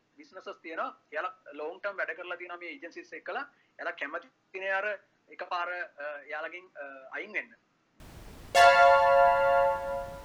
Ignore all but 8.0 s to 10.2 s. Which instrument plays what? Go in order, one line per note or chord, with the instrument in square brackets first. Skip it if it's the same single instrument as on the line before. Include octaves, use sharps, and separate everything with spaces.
[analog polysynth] C#5 F5 A5 B5 F6